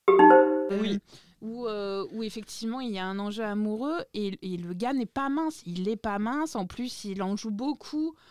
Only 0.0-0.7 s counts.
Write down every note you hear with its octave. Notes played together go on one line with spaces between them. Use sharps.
G4
D#4
C5